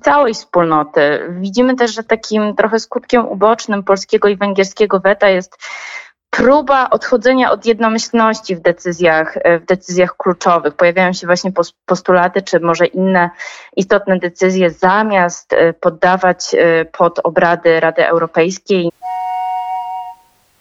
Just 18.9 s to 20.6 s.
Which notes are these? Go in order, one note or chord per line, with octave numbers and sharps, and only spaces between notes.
F#5 A#5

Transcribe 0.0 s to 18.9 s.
całej wspólnoty. Widzimy też, że takim trochę skutkiem ubocznym polskiego i węgierskiego weta jest próba odchodzenia od jednomyślności w decyzjach, w decyzjach kluczowych. Pojawiają się właśnie postulaty, czy może inne istotne decyzje zamiast e, poddawać e, pod obrady Rady Europejskiej,